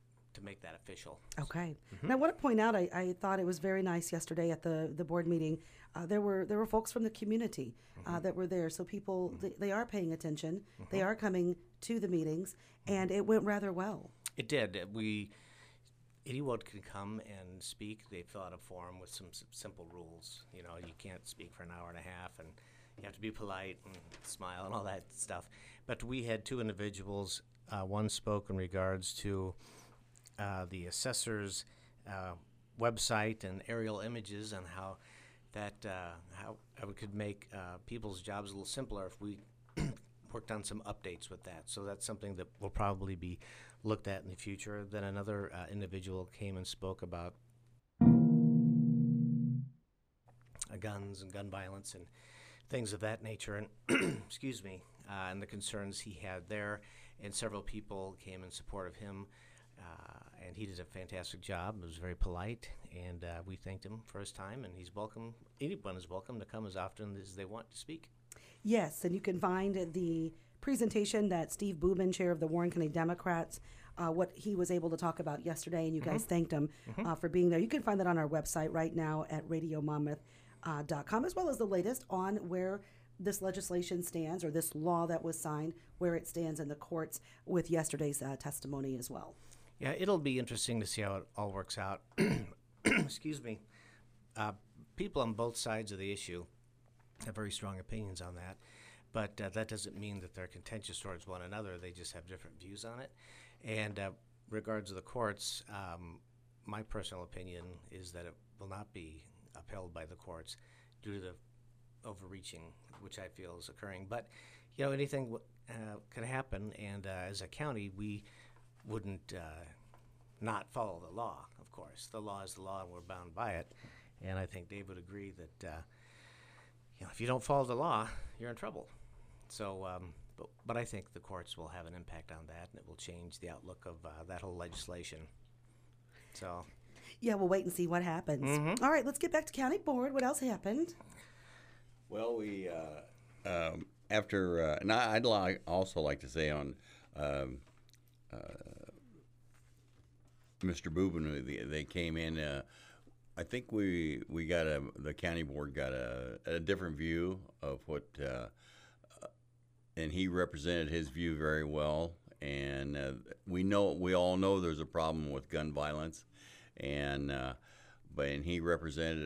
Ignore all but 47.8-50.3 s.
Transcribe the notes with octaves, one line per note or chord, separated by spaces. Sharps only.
C3 D#3 E3 A#3